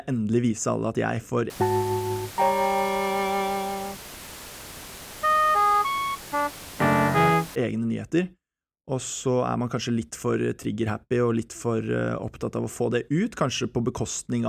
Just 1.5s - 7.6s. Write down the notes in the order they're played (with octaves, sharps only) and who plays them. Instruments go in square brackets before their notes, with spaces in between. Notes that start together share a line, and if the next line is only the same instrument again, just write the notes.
[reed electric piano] G#2 F#4 A5
[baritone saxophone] G3 [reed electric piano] C#5 G5 A#5
[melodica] D#5
G#4
C#6
D4
[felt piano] F#1 [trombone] A3 [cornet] D4
[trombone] E3 [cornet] G#4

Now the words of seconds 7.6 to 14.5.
egne nyheter, og så er man kanskje litt for trigger-happy og litt for uh, opptatt av å få det ut, kanskje på bekostning